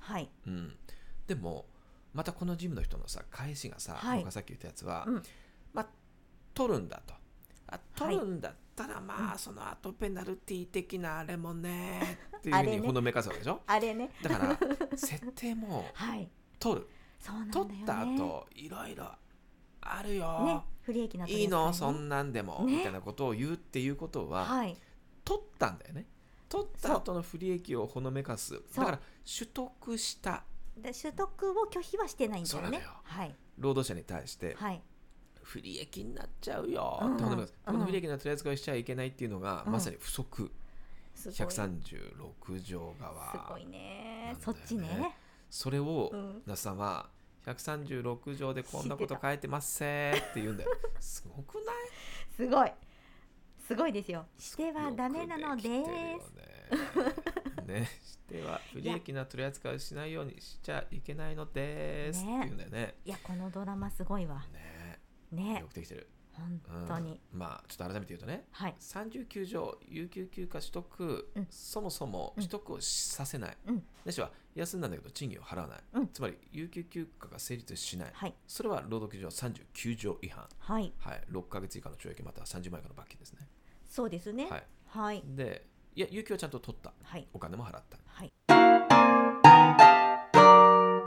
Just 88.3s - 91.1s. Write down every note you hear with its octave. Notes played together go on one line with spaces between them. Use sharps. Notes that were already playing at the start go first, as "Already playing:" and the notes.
A#3 E4 F#4 F5
A#3 C4 D5 G#5
D#3 B3 G#5 A#5
G4 D#5 F5 A5
F#3 A#4 C5 D5